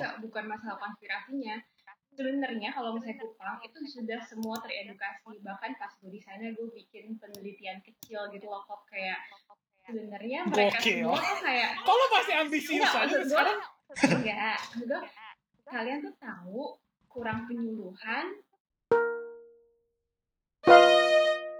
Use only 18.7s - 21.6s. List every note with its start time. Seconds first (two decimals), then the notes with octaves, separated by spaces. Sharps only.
18.92 A#4
20.67 F4 B4 D#5 F5